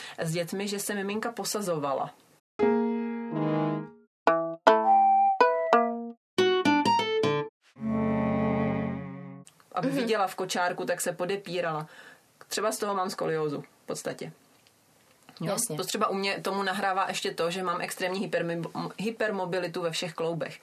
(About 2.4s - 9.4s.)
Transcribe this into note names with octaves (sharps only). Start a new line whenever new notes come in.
A#3 G#4
D#3 E3 G#3
E3
A3 E4
G5
B4 E5
A#3
F#4
D4
A#5
A4
D3
F2 C#3 F#3 A3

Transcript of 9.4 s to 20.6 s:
Aby uh-huh. viděla v kočárku, tak se podepírala. Třeba z toho mám skoliózu v podstatě. Jo? Jasně. To třeba u mě tomu nahrává ještě to, že mám extrémní hypermobilitu ve všech kloubech.